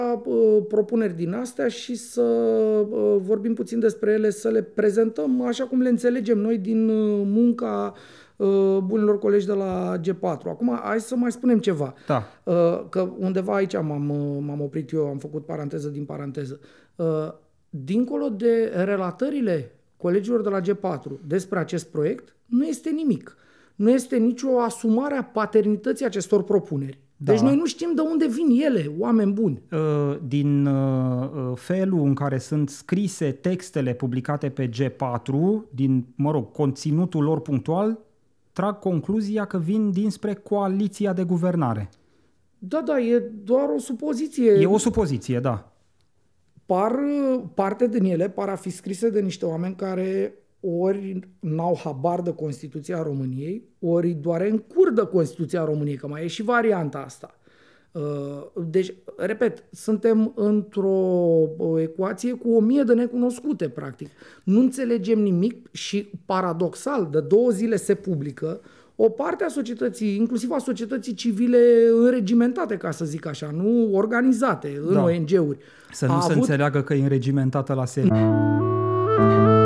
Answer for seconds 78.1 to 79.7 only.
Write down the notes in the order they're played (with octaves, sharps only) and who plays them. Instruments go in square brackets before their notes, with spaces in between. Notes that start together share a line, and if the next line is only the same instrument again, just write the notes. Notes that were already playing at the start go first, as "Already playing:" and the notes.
Already playing: [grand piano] A2
[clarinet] E4
D4
F#4
A4
[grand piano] A2 [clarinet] G4
[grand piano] A2
[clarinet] A4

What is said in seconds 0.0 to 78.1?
uh, propuneri din astea și să uh, vorbim puțin despre ele, să le prezentăm așa cum le înțelegem noi din uh, munca uh, bunilor colegi de la G4. Acum, hai să mai spunem ceva. Da. Uh, că undeva aici m-am, uh, m-am oprit eu, am făcut paranteză din paranteză. Uh, dincolo de relatările colegilor de la G4 despre acest proiect, nu este nimic. Nu este nicio asumare a paternității acestor propuneri. Da. Deci noi nu știm de unde vin ele, oameni buni. Uh, din felul în care sunt scrise textele publicate pe G4, din, mă rog, conținutul lor punctual, trag concluzia că vin dinspre coaliția de guvernare. Da, da, e doar o supoziție. E o supoziție, da par, parte din ele par a fi scrise de niște oameni care ori n-au habar de Constituția României, ori doar în curdă Constituția României, că mai e și varianta asta. Uh, deci, repet, suntem într-o ecuație cu o mie de necunoscute, practic. Nu înțelegem nimic și, paradoxal, de două zile se publică o parte a societății, inclusiv a societății civile înregimentate, ca să zic așa, nu organizate în da. ONG-uri. Să nu a se avut... înțeleagă că e înregimentată la SRI.